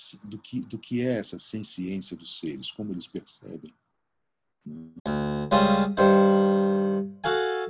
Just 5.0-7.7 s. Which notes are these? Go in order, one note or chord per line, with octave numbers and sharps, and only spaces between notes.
D2
C#2 C#3 G3 F4 C5 D#6
G2 D#3 C5
F#4 A4 F5 G#5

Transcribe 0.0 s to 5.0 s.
do, que, do que é essa ciência dos seres, como eles percebem, né?